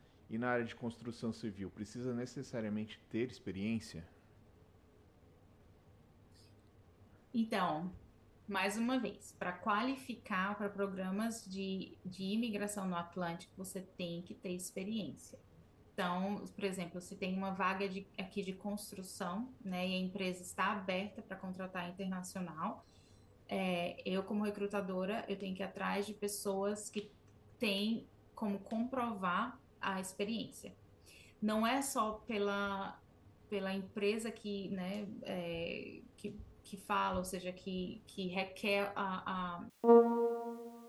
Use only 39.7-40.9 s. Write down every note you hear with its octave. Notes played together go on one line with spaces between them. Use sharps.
A#3